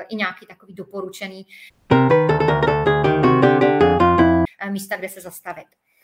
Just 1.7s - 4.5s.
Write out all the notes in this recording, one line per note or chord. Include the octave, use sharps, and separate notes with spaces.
C3 A#4
D#3 B4
D2 A4
A4
D2 A#4
A#4
D2 A4
D2 G#4
D#3 G4
C3 F#4
D3 G4
D3 G4
F2 G#4
F2 F4
F2 E4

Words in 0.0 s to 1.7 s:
i nějaký takový doporučený